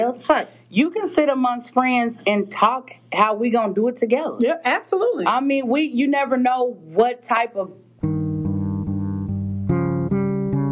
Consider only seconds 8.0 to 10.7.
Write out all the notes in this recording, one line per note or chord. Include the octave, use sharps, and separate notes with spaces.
G2 D#3
G2
G2
G2
C#3 F3
C#3 G3
C#3